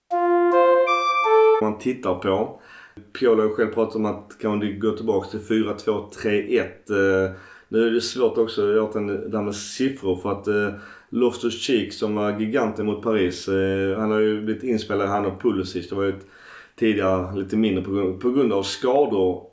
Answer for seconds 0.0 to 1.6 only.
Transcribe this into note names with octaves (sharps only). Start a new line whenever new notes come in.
F4
C5
D6
A4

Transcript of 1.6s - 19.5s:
man tittar på. Piolo har själv pratat om att kan du gå tillbaka till 4-2-3-1. Eh, nu är det svårt också att göra det där med siffror för att eh, Loftus Cheek som var giganten mot Paris. Eh, han har ju blivit inspelad, han och Pulisic. Det var ju ett, tidigare lite mindre på, grund- på grund av skador.